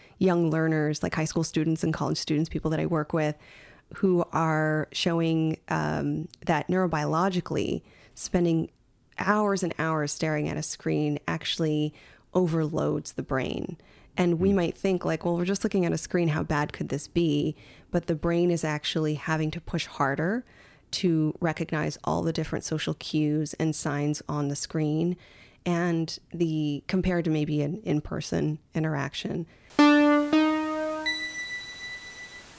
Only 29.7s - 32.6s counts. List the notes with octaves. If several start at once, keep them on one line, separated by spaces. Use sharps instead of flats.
D4
D#4
B6